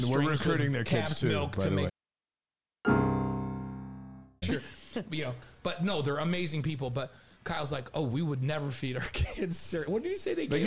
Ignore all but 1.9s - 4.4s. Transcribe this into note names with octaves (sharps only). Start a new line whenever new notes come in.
C2 G2 G#4 F6